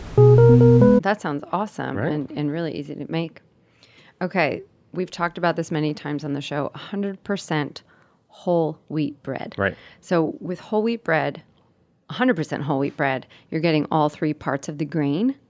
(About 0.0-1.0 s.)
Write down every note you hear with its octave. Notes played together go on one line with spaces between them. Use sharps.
B2 G#4
A#4
B3
A#4
G#3 B4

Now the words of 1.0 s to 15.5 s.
That sounds awesome Right? and, and really easy to make. Okay, we've talked about this many times on the show 100% whole wheat bread. Right. So, with whole wheat bread, 100% whole wheat bread, you're getting all three parts of the grain.